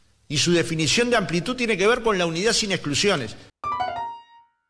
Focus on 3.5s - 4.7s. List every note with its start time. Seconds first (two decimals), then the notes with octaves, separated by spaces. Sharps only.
3.64 D6
3.72 B5
3.80 F#5
3.88 F5
3.96 A#5